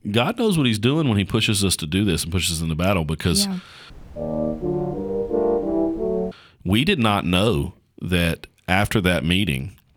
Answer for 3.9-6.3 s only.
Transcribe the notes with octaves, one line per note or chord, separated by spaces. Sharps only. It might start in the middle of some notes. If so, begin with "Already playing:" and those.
D#2 D5
D3 F#3 F4
G2 A#4
G3 A3 D4 F4 A4 A#4
E3 G3
F#3 A3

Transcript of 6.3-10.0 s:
we did not know that after that meeting